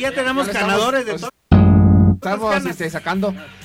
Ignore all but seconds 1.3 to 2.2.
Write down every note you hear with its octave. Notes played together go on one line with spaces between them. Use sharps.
A1 F#2 G#3